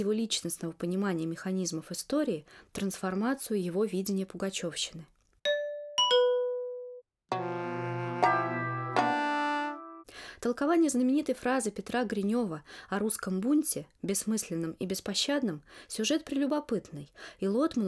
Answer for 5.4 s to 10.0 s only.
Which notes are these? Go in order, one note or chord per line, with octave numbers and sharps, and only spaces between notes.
D5
B5
B4
B2 F3 F#3
E4 G4 E5 F#5 A#5
A#3 B3 D4 F#4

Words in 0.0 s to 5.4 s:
его личностного понимания механизмов истории, трансформацию его видения Пугачевщины.